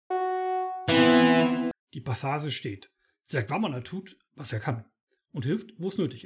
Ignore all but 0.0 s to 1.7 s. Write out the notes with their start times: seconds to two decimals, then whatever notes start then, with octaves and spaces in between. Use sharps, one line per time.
0.11 F#4
0.89 E3 B3 C4 E4 B4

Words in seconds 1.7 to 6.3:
Die Passage steht. Zwerg Wammerner tut, was er kann. Und hilft, wo es nötig